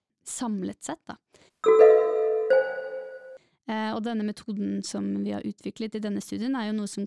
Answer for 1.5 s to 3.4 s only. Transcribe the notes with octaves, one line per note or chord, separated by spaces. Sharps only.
F#4 A4 E6
A4 B4 D#5 F5
C5 G#5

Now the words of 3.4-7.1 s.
Uh, og denne metoden som vi har utviklet i denne studien, er jo noe som